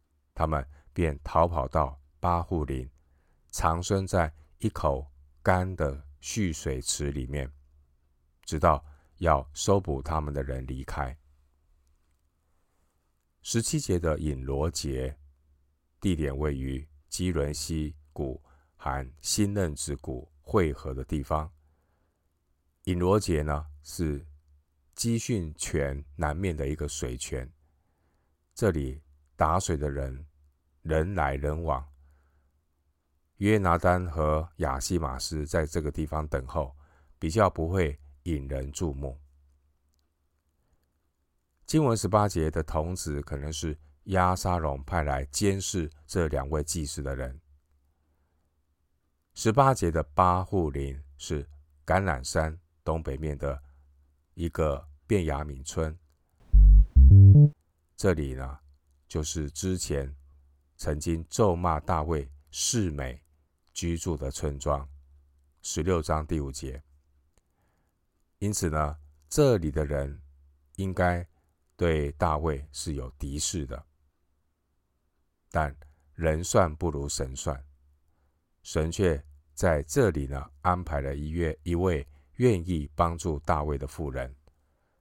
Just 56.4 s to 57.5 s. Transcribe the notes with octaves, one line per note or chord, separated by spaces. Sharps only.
G1
C2
G2
D3